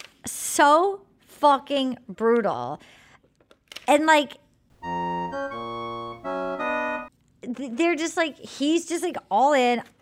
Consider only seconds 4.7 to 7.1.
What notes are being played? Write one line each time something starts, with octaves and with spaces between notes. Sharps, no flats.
F2 A#5
C#4 G6
A#2 C#6
F#3 C#4 E5
B3 D4 D#5 D#6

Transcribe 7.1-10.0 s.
they're just like he's just like all in